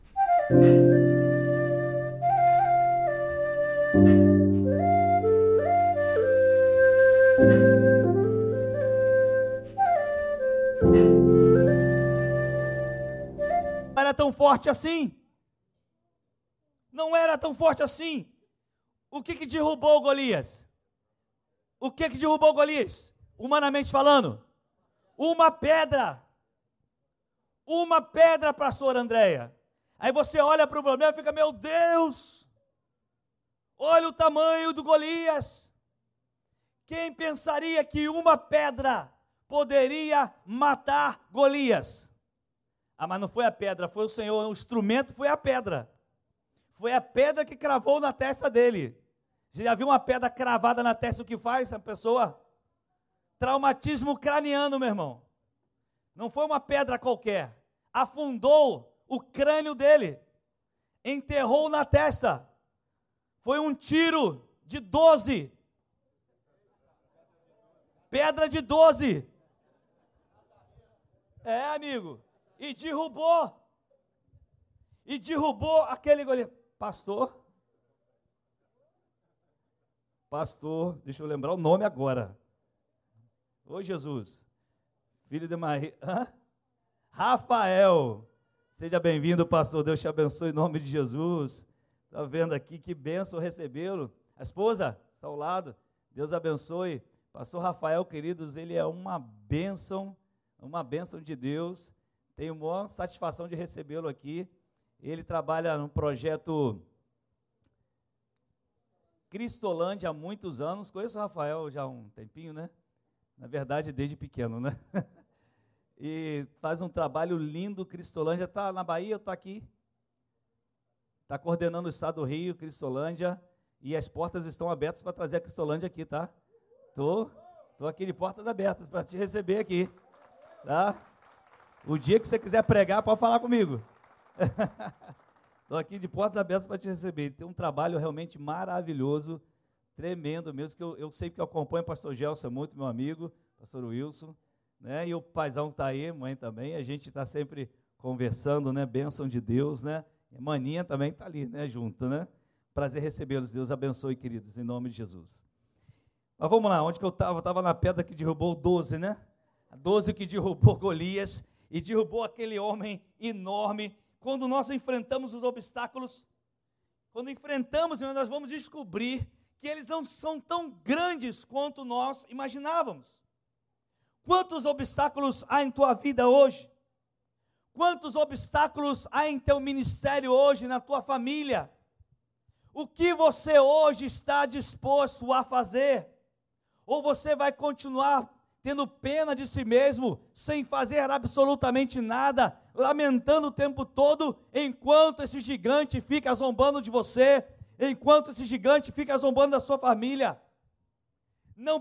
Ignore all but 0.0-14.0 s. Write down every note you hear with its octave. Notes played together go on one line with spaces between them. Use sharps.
G5
F5
D5
C3 F3 D4 F4 C5
D5
F5
G5
F5
G5
F5
D5
G2 G3 D4 F4
C5
D5
F5
A4
D5
F5
D5
A4
C5
A2 G3 C4
F4
G4
A4
C5
D5
C5
G5
F5
D5
C5
C5
C2 C3 F3 C4 A4
A4
C5
D5
D5
F5
D5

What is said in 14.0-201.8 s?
era tão forte assim não era tão forte assim. O que, que derrubou Golias? O que, que derrubou Golias? Humanamente falando, uma pedra. Uma pedra, pastor Andréia. Aí você olha para o problema e fica, meu Deus, olha o tamanho do Golias. Quem pensaria que uma pedra poderia matar Golias? Ah, mas não foi a pedra, foi o Senhor, o instrumento foi a pedra. Foi a pedra que cravou na testa dele. Você já viu uma pedra cravada na testa, o que faz essa pessoa? Traumatismo craniano, meu irmão. Não foi uma pedra qualquer. Afundou o crânio dele. Enterrou na testa. Foi um tiro de 12. Pedra de 12. É, amigo. E derrubou. E derrubou aquele goleiro. Pastor. Pastor, deixa eu lembrar o nome agora. Ô Jesus, filho de Maria. Hã? Rafael. Seja bem-vindo, pastor. Deus te abençoe em nome de Jesus. Está vendo aqui que bênção recebê-lo. A esposa está ao lado. Deus abençoe. Pastor Rafael, queridos, ele é uma bênção, uma bênção de Deus. Tenho maior satisfação de recebê-lo aqui. Ele trabalha no projeto Cristolândia há muitos anos. Conheço o Rafael já há um tempinho, né? Na verdade, desde pequeno, né? e faz um trabalho lindo. Cristolândia está na Bahia, está aqui. Está coordenando o estado do Rio, Cristolândia. E as portas estão abertas para trazer a Cristolândia aqui, tá? Tô, tô aqui de portas abertas para te receber aqui, tá? O dia que você quiser pregar, pode falar comigo. Estou aqui de portas abertas para te receber. Tem um trabalho realmente maravilhoso, tremendo mesmo, que eu, eu sei que eu acompanho o pastor Gelson muito, meu amigo, pastor Wilson, né? E o paizão está aí, mãe também. A gente está sempre conversando, né? Bênção de Deus, né? E maninha também está ali, né? Junto, né? Prazer recebê-los. Deus abençoe, queridos, em nome de Jesus. Mas vamos lá, onde que eu estava? Eu estava na pedra que derrubou 12, né? A 12 que derrubou Golias e derrubou aquele homem enorme quando nós enfrentamos os obstáculos, quando enfrentamos, nós vamos descobrir que eles não são tão grandes quanto nós imaginávamos. Quantos obstáculos há em tua vida hoje? Quantos obstáculos há em teu ministério hoje, na tua família? O que você hoje está disposto a fazer? Ou você vai continuar tendo pena de si mesmo, sem fazer absolutamente nada, lamentando o tempo todo, enquanto esse gigante fica zombando de você, enquanto esse gigante fica zombando da sua família. Não